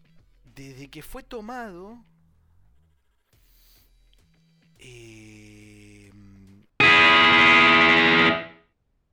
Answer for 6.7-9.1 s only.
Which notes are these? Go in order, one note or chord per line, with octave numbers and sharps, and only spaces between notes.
E4 G#4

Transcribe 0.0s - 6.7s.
desde que fue tomado, eh,